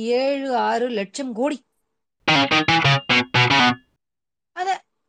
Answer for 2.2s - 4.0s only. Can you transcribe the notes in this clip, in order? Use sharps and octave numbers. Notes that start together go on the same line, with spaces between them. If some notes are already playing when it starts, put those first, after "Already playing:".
D#3
C#3
D#3
E3
C#3
B2
B2
C#3
B2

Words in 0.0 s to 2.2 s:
ஏழு ஆறு லட்சம் கோடி.